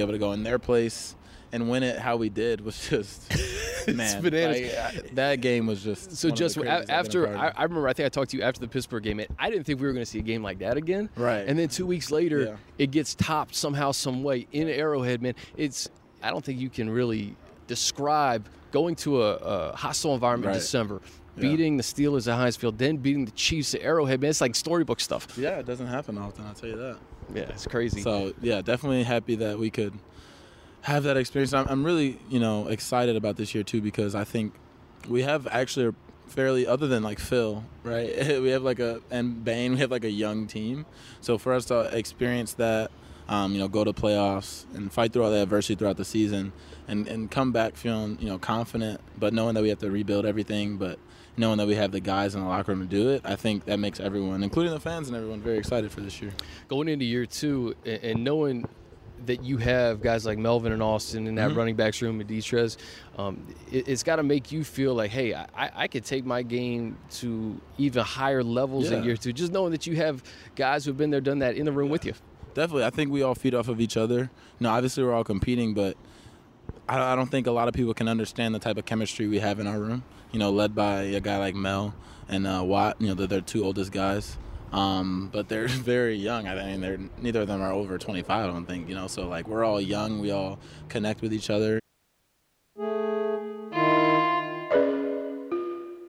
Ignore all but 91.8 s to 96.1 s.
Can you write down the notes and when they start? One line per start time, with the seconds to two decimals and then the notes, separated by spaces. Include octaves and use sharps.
92.78 A3 G#4
93.73 D#3 E4 F4
94.71 C#4 G#4 B4 D5 D#5
95.52 F4